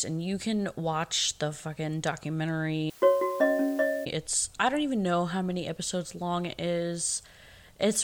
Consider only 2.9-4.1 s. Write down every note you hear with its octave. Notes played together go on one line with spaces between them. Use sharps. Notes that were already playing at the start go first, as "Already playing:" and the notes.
F#4 C#5
F#4
C#4 D#5
C#4
C#5 D#5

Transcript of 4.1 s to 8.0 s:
It's I don't even know how many episodes long it is. It's